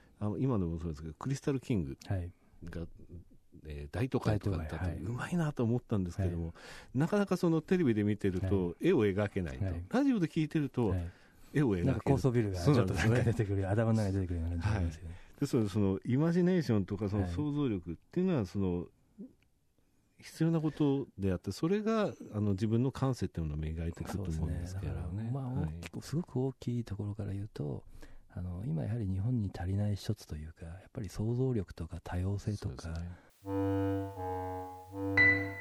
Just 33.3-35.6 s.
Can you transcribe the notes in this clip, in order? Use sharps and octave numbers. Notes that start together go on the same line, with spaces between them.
G2
F#2
G2
B6